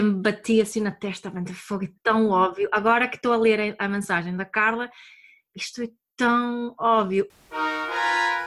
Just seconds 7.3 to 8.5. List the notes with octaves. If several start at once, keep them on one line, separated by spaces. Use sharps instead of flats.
D#4 F#4 A#4
F4 A#4 B4 G#5 A#5 B5